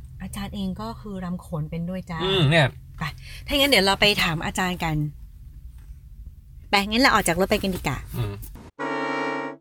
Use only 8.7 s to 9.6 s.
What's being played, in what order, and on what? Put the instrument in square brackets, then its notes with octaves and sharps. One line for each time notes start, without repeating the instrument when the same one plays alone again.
[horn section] D3 C4 C#4 E4 A4 A#4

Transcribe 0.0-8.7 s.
อาจารย์เองก็คือรำโขนเป็นด้วยจ้าอืมเนี่ยไปถ้างั้นเดี๋ยวเราไปถามอาจารย์กันไปงั้นเราออกจากรถไปกันดีกว่าอืม